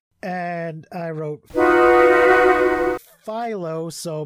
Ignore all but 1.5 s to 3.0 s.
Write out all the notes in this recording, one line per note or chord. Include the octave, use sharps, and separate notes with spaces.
D#4 F4 F#4 B4